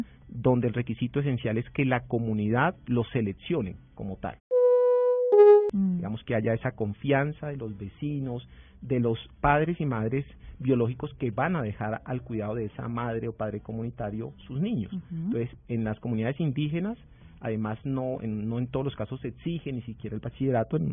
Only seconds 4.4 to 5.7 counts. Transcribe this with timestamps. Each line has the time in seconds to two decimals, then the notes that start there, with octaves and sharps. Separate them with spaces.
4.53 B4
5.32 G#4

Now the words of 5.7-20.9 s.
Mm. Digamos que haya esa confianza de los vecinos, de los padres y madres biológicos que van a dejar al cuidado de esa madre o padre comunitario sus niños. Entonces, en las comunidades indígenas, además no en, no en todos los casos se exige ni siquiera el bachillerato,